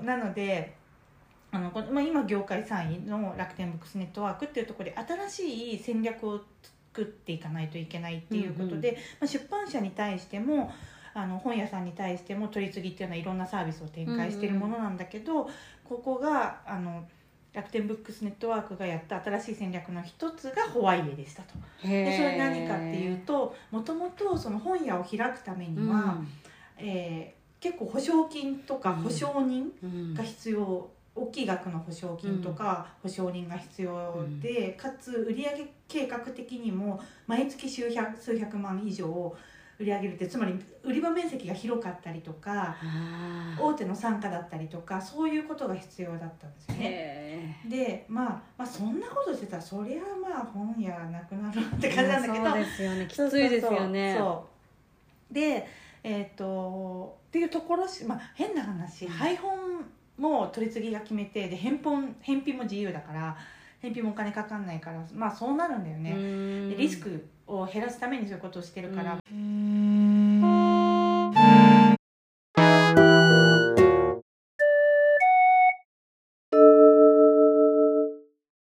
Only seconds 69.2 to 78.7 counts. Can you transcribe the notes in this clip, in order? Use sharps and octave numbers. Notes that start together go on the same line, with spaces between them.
G#3
F4
D3 G#3 A#3 A5
E3 D#4 G#4
E4 G4 F#6
A#2
D#2 F#4 F5
D5
F#5
D4 A4 D#5 E6